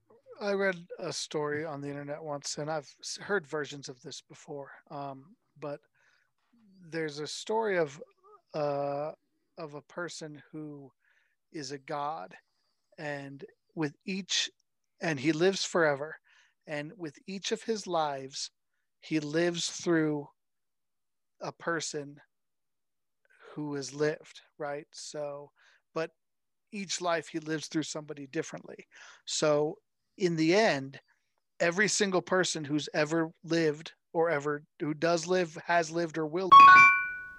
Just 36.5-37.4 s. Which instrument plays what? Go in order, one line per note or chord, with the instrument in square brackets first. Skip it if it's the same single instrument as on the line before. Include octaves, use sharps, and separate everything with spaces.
[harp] C#6
D#7
F#6
D7